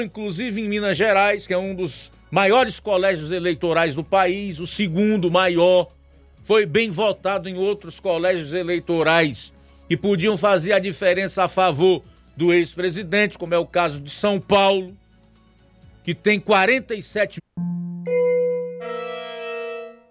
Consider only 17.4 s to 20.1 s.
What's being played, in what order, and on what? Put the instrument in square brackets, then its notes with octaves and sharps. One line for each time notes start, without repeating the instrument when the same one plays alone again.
[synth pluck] F3
B4 C7
[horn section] A#3 E5